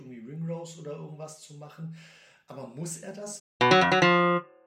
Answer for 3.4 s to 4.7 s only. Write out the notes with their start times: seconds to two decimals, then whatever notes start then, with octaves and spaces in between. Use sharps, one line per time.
3.61 B2
3.71 F#3
3.81 F2
3.92 F#3
4.02 F3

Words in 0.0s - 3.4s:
irgendwie Ringrose oder irgendwas zu machen. Aber muss er das